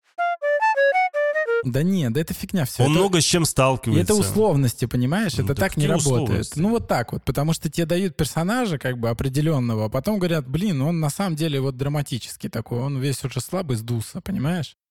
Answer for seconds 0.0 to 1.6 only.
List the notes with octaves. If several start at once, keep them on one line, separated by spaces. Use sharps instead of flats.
F5
D5
A5
C#5
F#5
D5
D#5
A#4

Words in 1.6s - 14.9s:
Да нет, да это фигня все. Он это, много с чем и сталкивается. это условности, понимаешь? Ну, это так не работает. Ну вот так вот, потому что тебе дают персонажа как бы определенного, а потом говорят, блин, он на самом деле вот драматический такой, он весь уже слабый, сдулся, понимаешь?